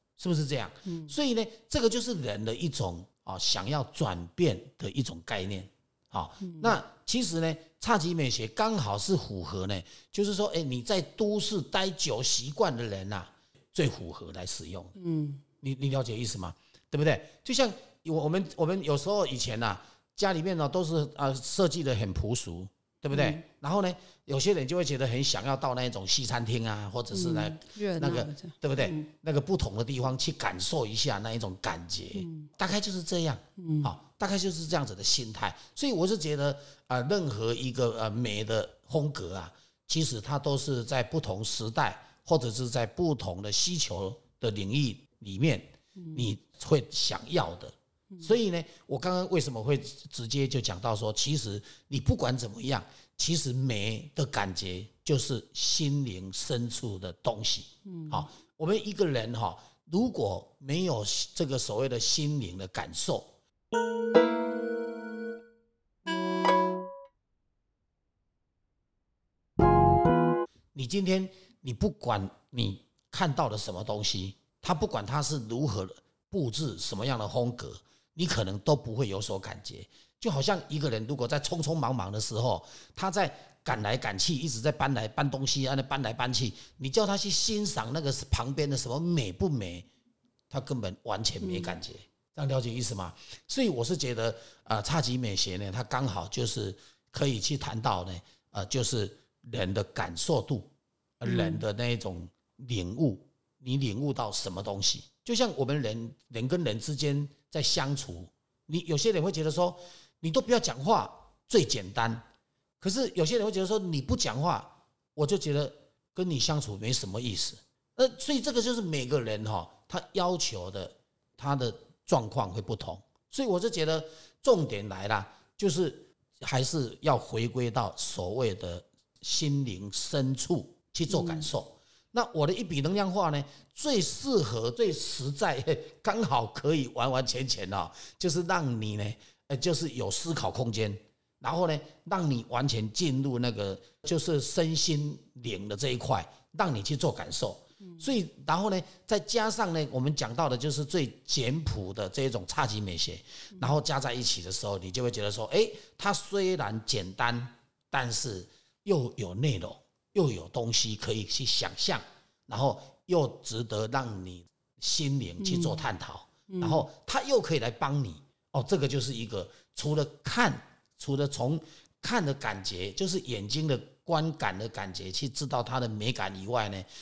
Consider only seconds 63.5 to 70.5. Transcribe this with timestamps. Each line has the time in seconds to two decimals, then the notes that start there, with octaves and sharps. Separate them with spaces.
63.73 A3 A#4 F#6
64.15 A#3 E4 B4
66.07 F#3 E4
66.45 C#5 B5
69.59 F#1 E3 G#3 F4 G#5
70.05 E3 B3 B4